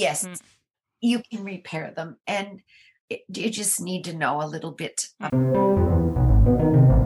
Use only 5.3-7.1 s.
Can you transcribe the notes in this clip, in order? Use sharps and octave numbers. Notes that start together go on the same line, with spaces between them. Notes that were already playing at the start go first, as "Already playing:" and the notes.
C3
G3
F2
E2
B1
G#1
B2
D#3
C3
A1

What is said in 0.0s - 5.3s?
yes. Mm. you can repair them and it, you just need to know a little bit Mm.